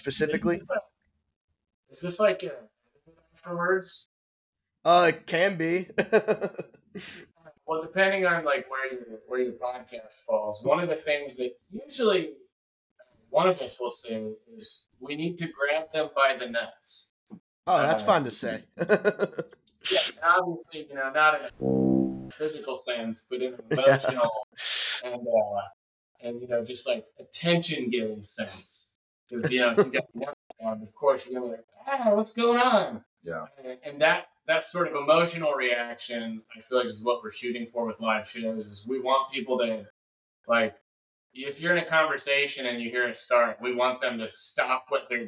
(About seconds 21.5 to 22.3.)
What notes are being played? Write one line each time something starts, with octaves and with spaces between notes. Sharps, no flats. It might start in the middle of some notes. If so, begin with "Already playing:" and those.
C2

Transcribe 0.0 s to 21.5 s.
specifically Is this, like- is this like uh, afterwards? uh it can be Well, depending on like where your where your podcast falls, one of the things that usually one of us will say is we need to grab them by the nuts. oh that's Uh, fine to say yeah, obviously, you know, not in a